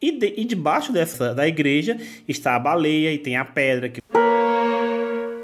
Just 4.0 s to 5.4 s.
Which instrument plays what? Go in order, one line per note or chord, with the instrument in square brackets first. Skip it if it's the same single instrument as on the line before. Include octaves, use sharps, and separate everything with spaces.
[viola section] A#3 C#5 [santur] A#4 B4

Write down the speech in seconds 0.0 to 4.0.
E, de- e debaixo dessa da igreja está a baleia e tem a pedra que